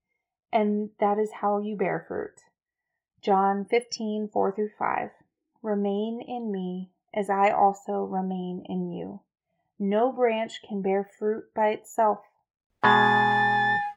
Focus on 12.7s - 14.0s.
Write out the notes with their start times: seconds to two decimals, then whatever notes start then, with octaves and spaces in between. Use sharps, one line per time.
12.84 B2 G#3 G#5 A6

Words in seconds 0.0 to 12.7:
And that is how you bear fruit. John 15, 4 through 5. Remain in me as I also remain in you. No branch can bear fruit by itself.